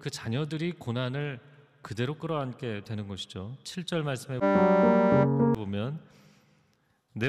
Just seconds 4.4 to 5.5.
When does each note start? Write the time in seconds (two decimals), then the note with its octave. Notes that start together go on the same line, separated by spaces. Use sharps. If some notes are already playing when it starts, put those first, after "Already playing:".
Already playing: G3 D4
4.55 F#3
4.83 A#3
5.12 C#3
5.39 A#3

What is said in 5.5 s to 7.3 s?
보면 내